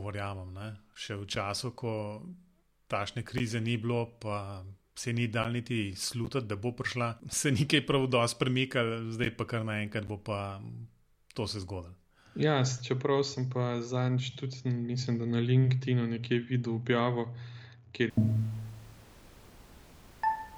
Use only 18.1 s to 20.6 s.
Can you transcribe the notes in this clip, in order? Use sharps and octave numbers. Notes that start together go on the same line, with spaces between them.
A2
A5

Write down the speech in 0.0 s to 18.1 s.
verjamem. Ne? Še v času, ko tašne krize ni bilo, pa se ni dal niti slutiti, da bo prišla, se ni kaj prav dosti premikal, zdaj pa kar naenkrat bo pa to se zgodilo. Ja, čeprav sem pa zadnjič tudi, mislim, da na LinkedIn-u nekaj videl objavo, kjer